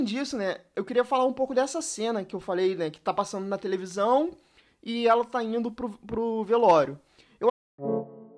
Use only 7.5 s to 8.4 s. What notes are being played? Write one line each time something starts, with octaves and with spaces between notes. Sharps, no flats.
C#3 F3 A3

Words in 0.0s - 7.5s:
disso, né, eu queria falar um pouco dessa cena que eu falei, né, que tá passando na televisão e ela tá indo pro, pro velório. Eu